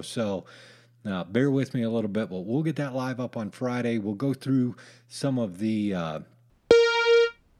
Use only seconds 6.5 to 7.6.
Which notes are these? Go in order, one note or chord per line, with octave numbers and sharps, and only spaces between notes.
A#4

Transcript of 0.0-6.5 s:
So uh, bear with me a little bit, but we'll get that live up on Friday. We'll go through some of the